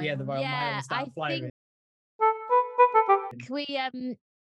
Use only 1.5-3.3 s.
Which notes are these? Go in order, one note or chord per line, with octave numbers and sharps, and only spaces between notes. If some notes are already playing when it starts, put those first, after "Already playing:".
A4
B4
B4
A4
G4